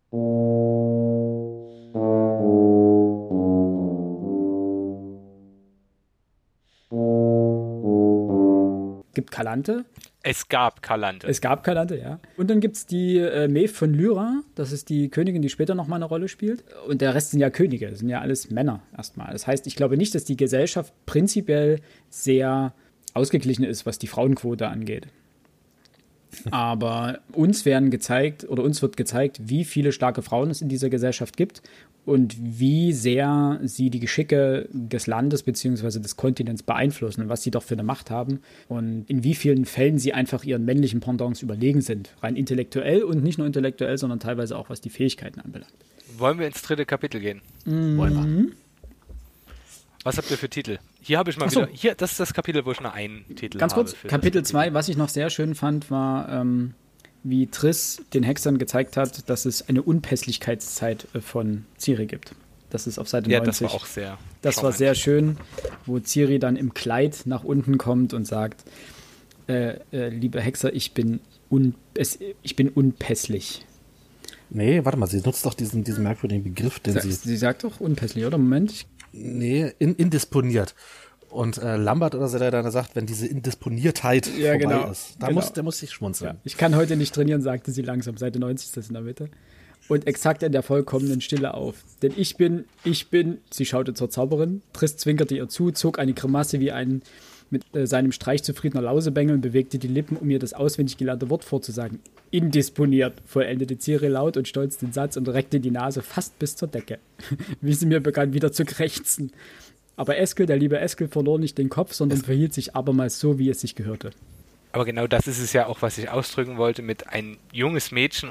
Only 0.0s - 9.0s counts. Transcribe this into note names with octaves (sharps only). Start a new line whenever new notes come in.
A#2
A2
G#2
F#2
F2
G2
A#2
G#2
G2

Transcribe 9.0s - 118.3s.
Es gibt Kalante, es gab Kalante. Es gab Kalante, ja. Und dann gibt es die äh, Maeve von Lyra. Das ist die Königin, die später nochmal eine Rolle spielt. Und der Rest sind ja Könige. Das sind ja alles Männer erstmal. Das heißt, ich glaube nicht, dass die Gesellschaft prinzipiell sehr ausgeglichen ist, was die Frauenquote angeht. Aber uns werden gezeigt oder uns wird gezeigt, wie viele starke Frauen es in dieser Gesellschaft gibt und wie sehr sie die Geschicke des Landes bzw. des Kontinents beeinflussen und was sie doch für eine Macht haben und in wie vielen Fällen sie einfach ihren männlichen Pendants überlegen sind. Rein intellektuell und nicht nur intellektuell, sondern teilweise auch was die Fähigkeiten anbelangt. Wollen wir ins dritte Kapitel gehen? Mhm. Wollen wir. Was habt ihr für Titel? Hier habe ich mal so. wieder. Hier, das ist das Kapitel, wo ich nur einen Titel Ganz habe. Ganz kurz, Kapitel 2, was ich noch sehr schön fand, war, ähm, wie Triss den Hexern gezeigt hat, dass es eine Unpässlichkeitszeit äh, von Ciri gibt. Das ist auf Seite ja, 90. das war auch sehr. Das war sehr schön, wo Ciri dann im Kleid nach unten kommt und sagt: äh, äh, Liebe Hexer, ich bin, un es, ich bin unpässlich. Nee, warte mal, sie nutzt doch diesen, diesen merkwürdigen Begriff, den Sa sie. Sie sagt doch unpässlich, oder? Moment. Nee, in, indisponiert. Und äh, Lambert oder so, der dann sagt, wenn diese Indisponiertheit ja, vorbei genau, ist, da genau. muss, der muss sich schmunzeln. Ja, ich kann heute nicht trainieren, sagte sie langsam, Seite 90 ist das in der Mitte. Und exakt in der vollkommenen Stille auf. Denn ich bin, ich bin, sie schaute zur Zauberin, Triss zwinkerte ihr zu, zog eine Grimasse wie ein mit äh, seinem Streich zufriedener Lausebengel und bewegte die Lippen, um ihr das auswendig gelernte Wort vorzusagen. Indisponiert, vollendete Ciri laut und stolz den Satz und reckte die Nase fast bis zur Decke, wie sie mir begann wieder zu krächzen. Aber Eskel, der liebe Eskel, verlor nicht den Kopf, sondern es verhielt sich abermals so, wie es sich gehörte. Aber genau das ist es ja auch, was ich ausdrücken wollte mit ein junges Mädchen